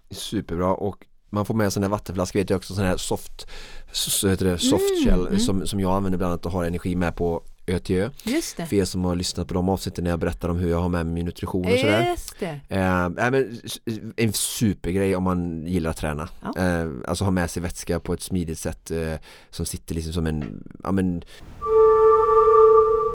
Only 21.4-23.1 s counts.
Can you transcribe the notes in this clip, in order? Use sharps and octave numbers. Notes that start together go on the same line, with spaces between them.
A4 A#4 D6